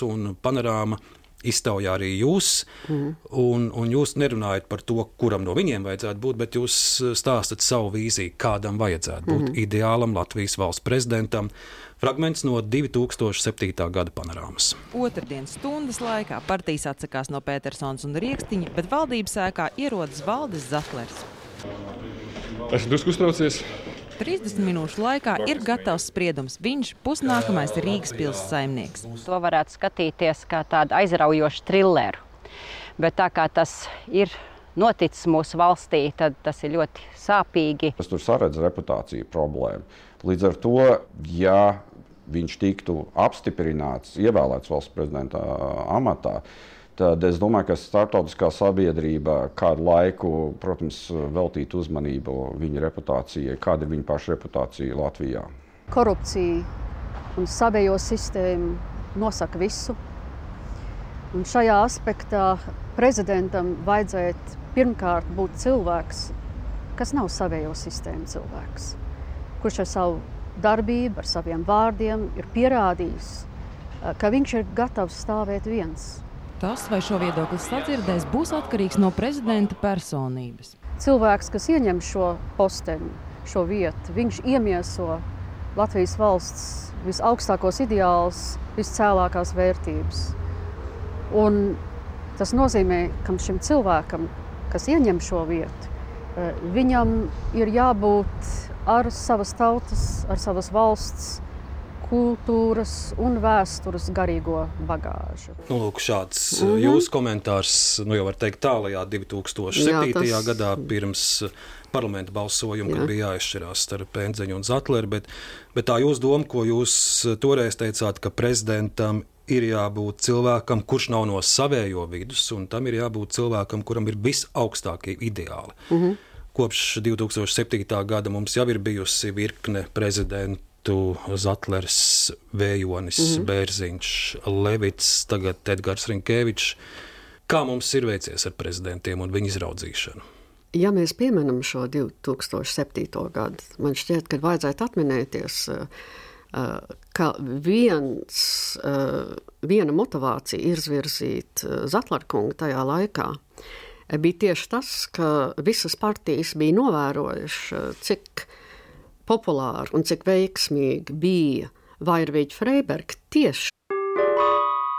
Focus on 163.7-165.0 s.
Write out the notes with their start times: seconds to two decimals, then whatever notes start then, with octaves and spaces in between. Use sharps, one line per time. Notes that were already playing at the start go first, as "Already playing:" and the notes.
163.90 G4
164.16 F4 G#4 D5
164.37 B5 C#6 D#6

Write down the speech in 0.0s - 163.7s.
un Panorāma iztaujā arī jūs, mm. un, un jūs nerunājat par to, kuram no viņiem vajadzētu būt, bet jūs stāstat savu vīziju, kādam vajadzētu būt mm. ideālam Latvijas valsts prezidentam. Fragments no 2007. gada panorāmas. Otradienas stundas laikā partijas atsakās no Petersons un Rieksniņa, bet valdības sēkā ierodas Valdis Zatlers. Esmu drusku uztraucies. 30 minūšu laikā ir gatavs spriedums. Viņš pusnākamais Rīgas pilsētas saimnieks. To varētu skatīties kā tādu aizraujošu trilleru. Bet tā kā tas ir noticis mūsu valstī, tad tas ir ļoti sāpīgi. Es tur saredzu reputāciju problēmu. Līdz ar to, ja viņš tiktu apstiprināts, ievēlēts valsts prezidenta amatā, tad es domāju, ka starptautiskā sabiedrība kādu laiku, protams, veltītu uzmanību viņa reputācijai, kāda ir viņa paša reputācija Latvijā. Korupcija un savējo sistēmu nosaka visu. Un šajā aspektā prezidentam vajadzētu pirmkārt būt cilvēks, kas nav savējo sistēmu cilvēks, kurš ar savu darbību, ar saviem vārdiem ir pierādījis, ka viņš ir gatavs stāvēt viens Tas, vai šo viedokli sadzirdēs, būs atkarīgs no prezidenta personības. Cilvēks, kas ieņem šo posteni, šo vietu, viņš iemieso Latvijas valsts visaugstākos ideālus, viscēlākās vērtības. Un tas nozīmē, ka šim cilvēkam, kas ieņem šo vietu, eh, viņam ir jābūt ar savas tautas, ar savas valsts kultūras un vēstures garīgo bagāžu. Nu, lūk, šāds mm -hmm. jūsu komentārs, nu jau var teikt, tālajā 2007. Jā, tas... gadā pirms parlamenta balsojumu, Jā. kad bija jāizšķirās starp Pēnzeņu un Zatleru, bet, bet tā jūs doma, ko jūs toreiz teicāt, ka prezidentam ir jābūt cilvēkam, kurš nav no savējo vidus, un tam ir jābūt cilvēkam, kuram ir visaugstākie ideāli. Mm -hmm. Kopš 2007. gada mums jau ir bijusi virkne prezidentu Britu, Zatlers, Vējonis, mm -hmm. Bērziņš, Levits, tagad Edgars Rinkevičs. Kā mums ir veicies ar prezidentiem un viņu izraudzīšanu? Ja mēs pieminam šo 2007. gadu, man šķiet, ka vajadzētu atminēties, eh, eh, ka viens, eh, viena motivācija izvirzīt Zatlarkungu tajā laikā bija tieši tas, ka visas partijas bija novērojušas, cik populāri un cik veiksmīgi bija Vairvīģa Freiberga tieši